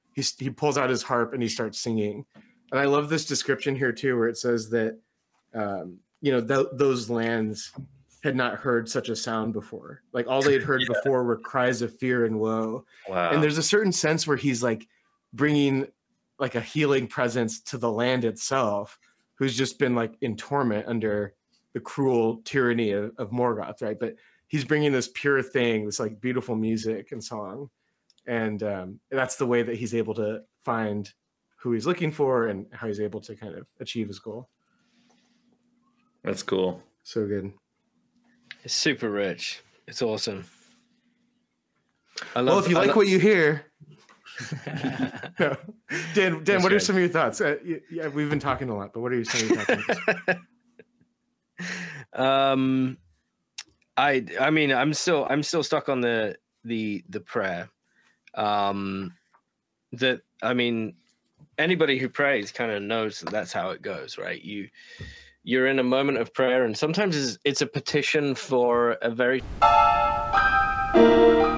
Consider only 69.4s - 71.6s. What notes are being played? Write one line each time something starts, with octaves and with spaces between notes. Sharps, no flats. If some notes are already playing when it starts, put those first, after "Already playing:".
D5 F5 G#5 A5 E6
G5 D#6 E6 G6
D#3 A#3 E4 F4
G5 D#6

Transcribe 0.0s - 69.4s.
He's, he pulls out his harp and he starts singing. And I love this description here too, where it says that, um, you know, th- those lands had not heard such a sound before. Like all they had heard before were cries of fear and woe. Wow. And there's a certain sense where he's like bringing like a healing presence to the land itself, who's just been like in torment under the cruel tyranny of, of Morgoth, right? But he's bringing this pure thing, this like beautiful music and song, and um, that's the way that he's able to find who he's looking for and how he's able to kind of achieve his goal. That's cool. So good. It's super rich. It's awesome. I love, Well, if you like what you hear, what Dan, Dan, That's what are some of your thoughts? Uh, yeah, we've been talking a lot, but what are some of your thoughts? um i i mean i'm still i'm still stuck on the the the prayer um that i mean anybody who prays kind of knows that that's how it goes right you you're in a moment of prayer and sometimes it's, it's a petition for a very